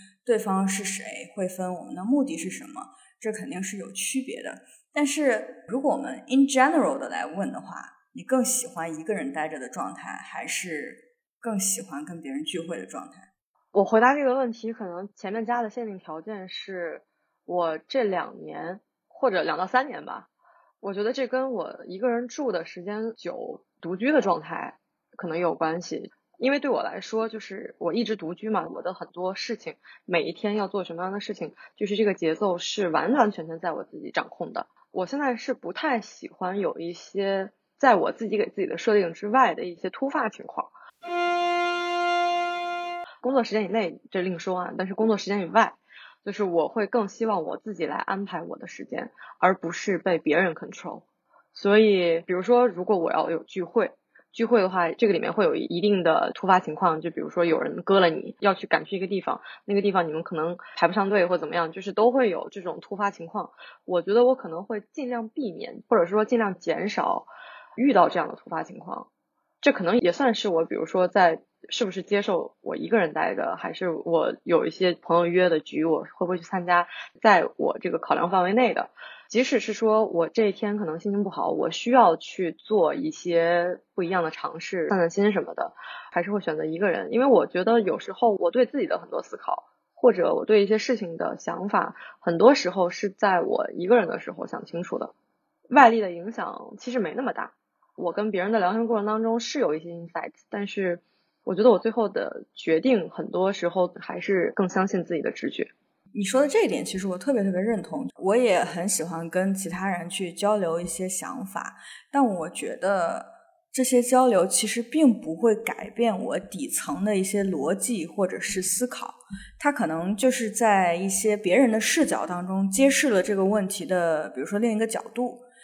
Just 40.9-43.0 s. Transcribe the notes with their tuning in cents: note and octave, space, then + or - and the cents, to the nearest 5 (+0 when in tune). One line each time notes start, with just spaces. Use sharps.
F4 +0 F5 +0